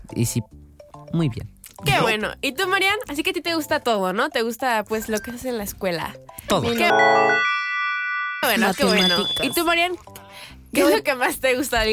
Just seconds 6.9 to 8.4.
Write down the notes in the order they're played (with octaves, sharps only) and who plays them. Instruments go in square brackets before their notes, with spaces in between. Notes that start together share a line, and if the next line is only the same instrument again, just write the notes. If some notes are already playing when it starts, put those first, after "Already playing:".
Already playing: [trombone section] A2 C#3 [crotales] F#6
[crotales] B6
D6
F#6
D7